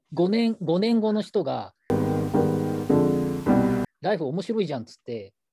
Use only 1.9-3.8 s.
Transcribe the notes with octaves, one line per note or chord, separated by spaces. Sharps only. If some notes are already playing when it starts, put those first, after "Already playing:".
Already playing: G#1 G#2 D#3 G3 B3
G#2 D#3 G3 B3
F2 D3 F3 G#3
C2 B2 G3